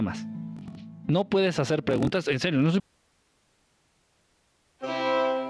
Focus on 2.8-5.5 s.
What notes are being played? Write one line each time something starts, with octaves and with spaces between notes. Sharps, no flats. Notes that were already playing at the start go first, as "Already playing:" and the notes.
C3 C4 E4 G4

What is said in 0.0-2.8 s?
más. No puedes hacer preguntas, en serio, no,